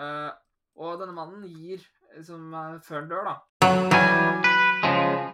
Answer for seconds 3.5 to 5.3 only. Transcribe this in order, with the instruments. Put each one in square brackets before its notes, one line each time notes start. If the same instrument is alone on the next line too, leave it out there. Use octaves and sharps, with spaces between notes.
[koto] F#3
[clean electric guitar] E3 G3 G#5 [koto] F#3
[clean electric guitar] B4
C#3 F3 G#3